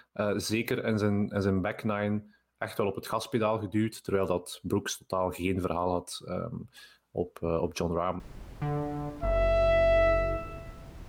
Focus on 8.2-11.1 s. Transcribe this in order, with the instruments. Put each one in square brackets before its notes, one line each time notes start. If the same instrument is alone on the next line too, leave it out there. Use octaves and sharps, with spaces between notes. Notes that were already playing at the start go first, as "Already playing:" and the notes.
[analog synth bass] D3
[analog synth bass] F#1 [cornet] E5